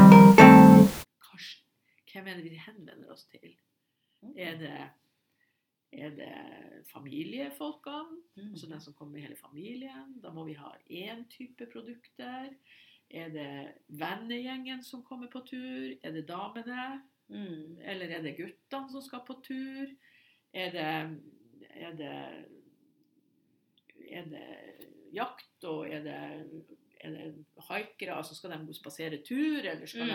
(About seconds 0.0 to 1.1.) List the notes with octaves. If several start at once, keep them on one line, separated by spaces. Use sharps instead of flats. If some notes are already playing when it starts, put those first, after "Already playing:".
Already playing: F2 D#3 G3 C4
A#4
G2 D#3 A3 C4 A4